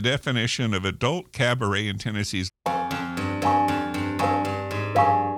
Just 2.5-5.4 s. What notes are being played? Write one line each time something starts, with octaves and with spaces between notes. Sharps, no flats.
F2 A#4 F5 G#5 C#6
F2
G2
G2 A#4 F5 G#5 C#6
F2
G2
G2 A#4 F5 G#5 C#6
G2
G#2
G2 A#4 F5 G#5 C#6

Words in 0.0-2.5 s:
definition of adult cabaret in Tennessee's